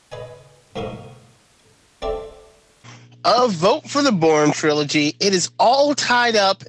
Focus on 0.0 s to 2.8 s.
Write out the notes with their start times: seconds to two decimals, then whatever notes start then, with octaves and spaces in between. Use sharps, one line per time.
0.12 B4 D#5 G#5
0.76 G#2 B2 A#3 F#4 A#4 D#6
2.02 C4 G4 A4 D5 E5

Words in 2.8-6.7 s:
A vote for the Bourne trilogy. It is all tied up.